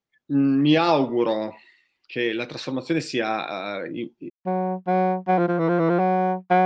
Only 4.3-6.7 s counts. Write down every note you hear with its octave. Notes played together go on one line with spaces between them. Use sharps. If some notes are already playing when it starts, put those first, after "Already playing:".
F#3
F#3
F#3
F3
F3
E3
F3
E3
F3
F#3
F#3